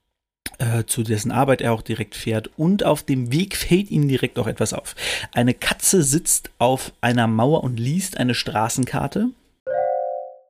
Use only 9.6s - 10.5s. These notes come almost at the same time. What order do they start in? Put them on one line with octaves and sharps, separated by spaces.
C5 D5 F5 F#5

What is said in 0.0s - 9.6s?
äh, zu dessen Arbeit er auch direkt fährt. Und auf dem Weg fällt ihm direkt auch etwas auf. Eine Katze sitzt auf einer Mauer und liest eine Straßenkarte.